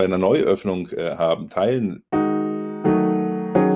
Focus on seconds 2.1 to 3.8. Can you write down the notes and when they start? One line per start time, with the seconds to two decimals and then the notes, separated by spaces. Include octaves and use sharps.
2.12 D#3 G#3 D#4 F#4
2.84 D#3 F#3 A3 D#4
3.55 D#3 F#3 C#4 G#4